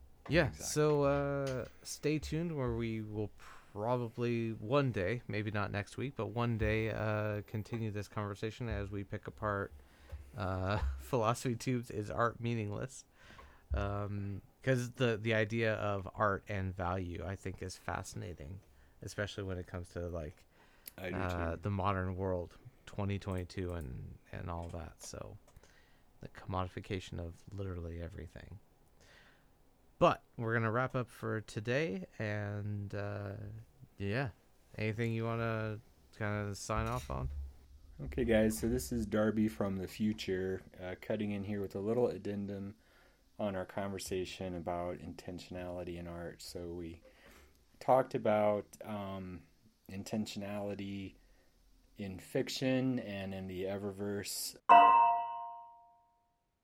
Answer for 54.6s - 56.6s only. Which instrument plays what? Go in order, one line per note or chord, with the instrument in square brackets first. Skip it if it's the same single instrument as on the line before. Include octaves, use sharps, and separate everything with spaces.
[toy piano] F5 A#5 C6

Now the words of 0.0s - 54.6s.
Yeah. Exactly. So uh, stay tuned, where we will probably one day, maybe not next week, but one day, uh, continue this conversation as we pick apart uh, philosophy tubes. Is art meaningless? Um, because the the idea of art and value I think is fascinating, especially when it comes to like uh, the modern world, 2022 and and all that. So the commodification of literally everything. But we're gonna wrap up for today, and uh, yeah, anything you want to kind of sign off on? Okay, guys. So this is Darby from the future, uh, cutting in here with a little addendum on our conversation about intentionality in art. So we talked about um, intentionality in fiction and in the Eververse